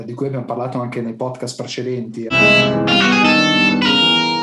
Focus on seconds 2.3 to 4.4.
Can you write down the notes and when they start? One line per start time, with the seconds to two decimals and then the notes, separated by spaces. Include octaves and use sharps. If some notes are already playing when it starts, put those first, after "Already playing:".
Already playing: C2 C3 E3 E4
2.40 G#3
2.56 C3
2.72 E3
2.88 G3 F4
3.00 F#4
3.04 B3
3.12 G#4
3.21 D#3 A4
3.37 D4
3.54 G3
3.69 B3
3.82 B4
3.85 C#3 A#4
4.02 E3